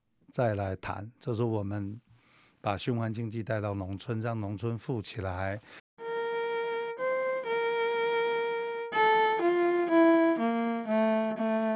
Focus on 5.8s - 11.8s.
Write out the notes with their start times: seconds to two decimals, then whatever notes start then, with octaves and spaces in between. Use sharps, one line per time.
6.02 A#4
6.99 C5
7.47 A#4
8.94 A4
9.42 F4
9.90 E4
10.39 A#3
10.88 A3
11.37 A3